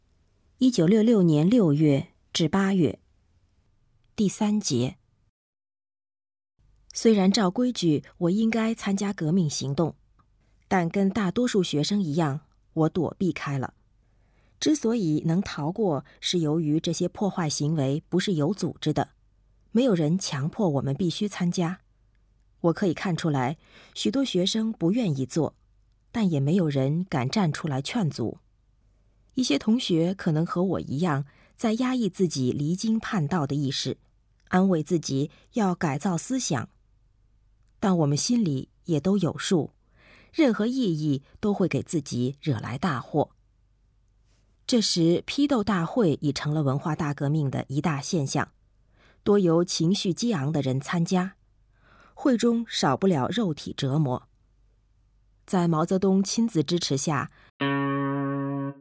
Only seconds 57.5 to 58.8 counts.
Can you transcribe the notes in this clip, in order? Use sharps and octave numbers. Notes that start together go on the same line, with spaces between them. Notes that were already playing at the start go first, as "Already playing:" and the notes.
C#3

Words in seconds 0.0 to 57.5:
一九六六年六月至八月。第三节。虽然照规矩我应该参加革命行动，但跟大多数学生一样，我躲避开了。之所以能逃过，是由于这些破坏行为不是有组织的，没有人强迫我们必须参加。我可以看出来，许多学生不愿意做，但也没有人敢站出来劝阻。一些同学可能和我一样，在压抑自己离经叛道的意识，安慰自己要改造思想。但我们心里也都有数，任何异议都会给自己惹来大祸。这时，批斗大会已成了文化大革命的一大现象，多由情绪激昂的人参加，会中少不了肉体折磨。在毛泽东亲自支持下，